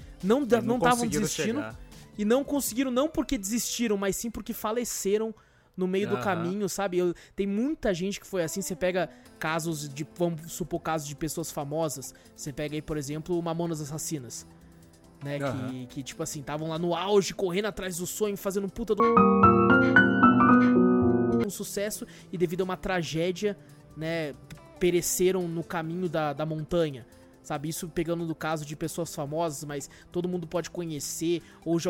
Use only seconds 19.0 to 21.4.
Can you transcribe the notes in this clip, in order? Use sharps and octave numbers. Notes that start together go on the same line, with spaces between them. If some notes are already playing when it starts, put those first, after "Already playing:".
Already playing: A#3 C#6
G3 D#6
A#2 E6
C4 F6
G3 F#6
B2 E6
D6
B3 D#6
F#3
A#2
A#3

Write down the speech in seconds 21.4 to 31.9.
um sucesso, e devido a uma tragédia, né, pereceram no caminho da, da montanha. Sabe, isso pegando no caso de pessoas famosas, mas todo mundo pode conhecer ou já